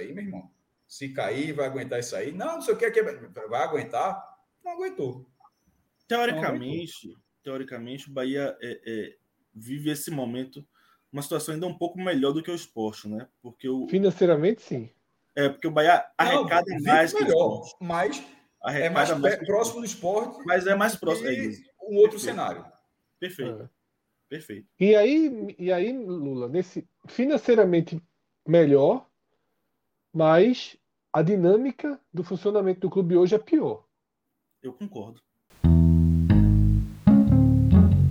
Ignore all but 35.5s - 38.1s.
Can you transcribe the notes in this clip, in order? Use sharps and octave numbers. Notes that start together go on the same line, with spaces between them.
E2
G#1 G#2
G#3 A#3 C#4
D1 C4
F2 F#3 G#3
F#1